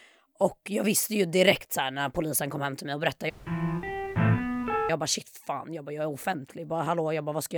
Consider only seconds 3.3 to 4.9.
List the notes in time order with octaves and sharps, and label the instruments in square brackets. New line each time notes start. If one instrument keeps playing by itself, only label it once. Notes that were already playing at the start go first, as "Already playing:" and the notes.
[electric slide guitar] E3 F3
G4
A2 E3 F3 A3
B3
A4 G#5